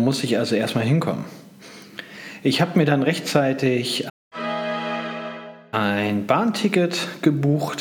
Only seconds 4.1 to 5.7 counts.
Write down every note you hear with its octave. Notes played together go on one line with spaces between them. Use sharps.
E3 A#3 G#4 C5 D#5 E5